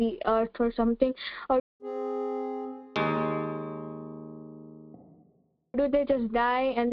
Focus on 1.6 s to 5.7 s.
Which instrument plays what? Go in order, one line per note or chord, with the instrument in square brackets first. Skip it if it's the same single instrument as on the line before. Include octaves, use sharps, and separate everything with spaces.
[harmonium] C4 G#4
[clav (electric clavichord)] D#2 G#3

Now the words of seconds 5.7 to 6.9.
do they just die and